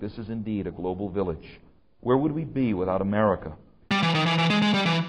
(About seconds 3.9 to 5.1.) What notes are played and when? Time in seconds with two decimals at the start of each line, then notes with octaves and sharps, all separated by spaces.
3.91 G3
4.03 E3
4.15 D#3
4.26 E3
4.38 E3
4.50 G#3
4.62 G#3
4.74 G3
4.86 E3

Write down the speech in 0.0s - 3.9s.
This is indeed a global village. Where would we be without America?